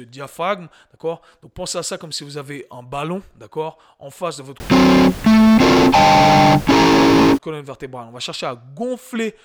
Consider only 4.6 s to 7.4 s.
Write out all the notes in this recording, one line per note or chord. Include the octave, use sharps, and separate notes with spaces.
F#3 C4
A3
C4 D4 F4 F#4 A4 A#4
D3 G3 D#5 G5 A5
C#4 E4 G4 A4 A#5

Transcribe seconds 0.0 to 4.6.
diaphragme, d'accord. Donc pensez à ça comme si vous avez un ballon, d'accord, en face de votre